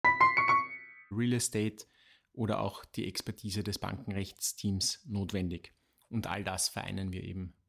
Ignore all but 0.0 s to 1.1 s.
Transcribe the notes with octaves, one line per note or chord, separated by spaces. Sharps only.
B5 B6
C6 C7
C#6 C#7
C#6 C#7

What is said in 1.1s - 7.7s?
Real Estate oder auch die Expertise des Bankenrechtsteams notwendig. Und all das vereinen wir eben